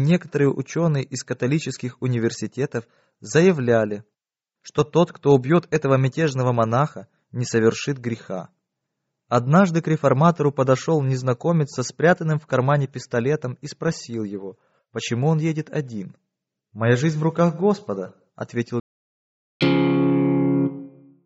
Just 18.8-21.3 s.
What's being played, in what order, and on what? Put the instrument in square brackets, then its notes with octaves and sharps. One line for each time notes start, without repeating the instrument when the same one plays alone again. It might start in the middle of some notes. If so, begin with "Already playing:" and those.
[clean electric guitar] C#3 F3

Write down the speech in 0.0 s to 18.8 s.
некоторые ученые из католических университетов, заявляли, что тот, кто убьет этого мятежного монаха, не совершит греха. Однажды к реформатору подошел незнакомец со спрятанным в кармане пистолетом и спросил его, почему он едет один. «Моя жизнь в руках Господа»,— ответил